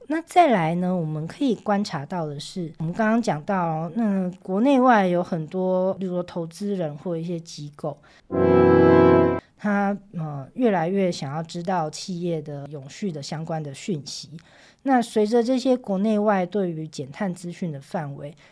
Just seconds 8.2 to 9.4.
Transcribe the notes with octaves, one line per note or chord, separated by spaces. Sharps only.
F#2 B2 E3 C4 E4